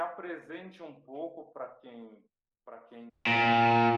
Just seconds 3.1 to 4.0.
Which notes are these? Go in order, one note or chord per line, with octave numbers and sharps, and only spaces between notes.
A#2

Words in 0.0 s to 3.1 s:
apresente um pouco para quem para quem